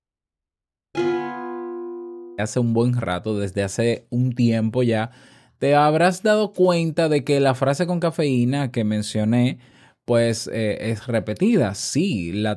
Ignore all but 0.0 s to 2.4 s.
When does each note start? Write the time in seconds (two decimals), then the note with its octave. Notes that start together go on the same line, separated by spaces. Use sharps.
0.95 B3 F4 G#5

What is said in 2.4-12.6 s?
hace un buen rato, desde hace un tiempo ya, te habrás dado cuenta de que la frase con cafeína que mencioné, pues eh, es repetida. Sí, la